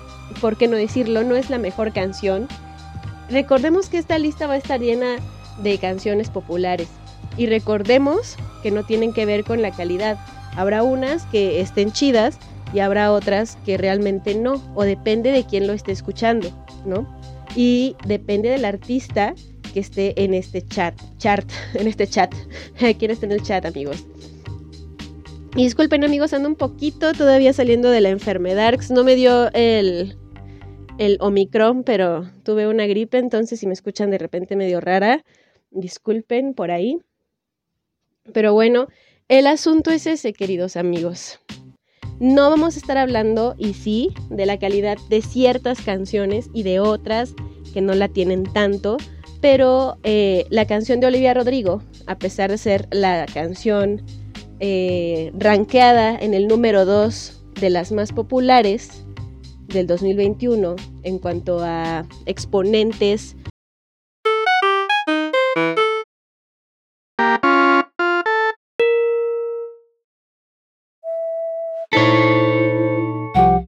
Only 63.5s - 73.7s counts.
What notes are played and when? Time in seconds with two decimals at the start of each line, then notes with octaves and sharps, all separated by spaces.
64.25 A4
64.46 F#5
64.62 G4
64.89 G#5
65.08 D#4
65.33 C5
65.56 E3
65.77 A4
67.19 A#3 G4
67.43 C#4 F4
67.99 F4
68.26 A4
68.80 A#4
71.04 E5
71.93 A#2 D#4 E4 A4 C5 C#5 B6
73.35 C2 F3 G4 F#5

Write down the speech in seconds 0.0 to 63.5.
¿Por qué no decirlo? No es la mejor canción. Recordemos que esta lista va a estar llena de canciones populares. Y recordemos que no tienen que ver con la calidad Habrá unas que estén chidas y habrá otras que realmente no, o depende de quién lo esté escuchando, ¿no? Y depende del artista que esté en este chat, chart, en este chat. ¿Quién está en el chat, amigos? Y disculpen, amigos, ando un poquito todavía saliendo de la enfermedad. No me dio el, el Omicron, pero tuve una gripe, entonces si me escuchan de repente medio rara, disculpen por ahí. Pero bueno, el asunto es ese, queridos amigos. No vamos a estar hablando, y sí, de la calidad de ciertas canciones y de otras que no la tienen tanto, pero eh, la canción de Olivia Rodrigo, a pesar de ser la canción eh, rankeada en el número 2 de las más populares del 2021 en cuanto a exponentes